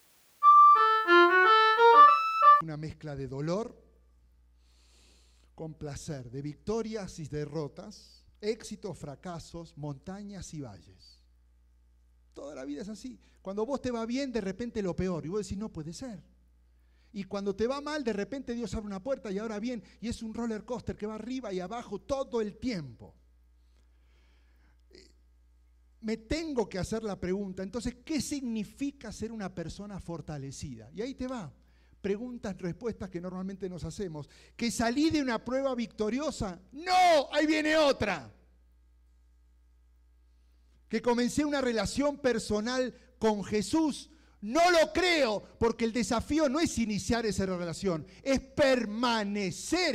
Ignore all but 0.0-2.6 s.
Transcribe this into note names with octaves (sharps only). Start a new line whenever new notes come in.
D6
A4
F4
F#4
A4
A#4
D5
E6
D5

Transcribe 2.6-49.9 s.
una mezcla de dolor con placer, de victorias y derrotas, éxitos, fracasos, montañas y valles. Toda la vida es así. Cuando vos te va bien, de repente lo peor. Y vos decís, no puede ser. Y cuando te va mal, de repente Dios abre una puerta y ahora bien. Y es un roller coaster que va arriba y abajo todo el tiempo. Me tengo que hacer la pregunta, entonces, ¿qué significa ser una persona fortalecida? Y ahí te va preguntas, respuestas que normalmente nos hacemos. ¿Que salí de una prueba victoriosa? No, ahí viene otra. ¿Que comencé una relación personal con Jesús? No lo creo, porque el desafío no es iniciar esa relación, es permanecer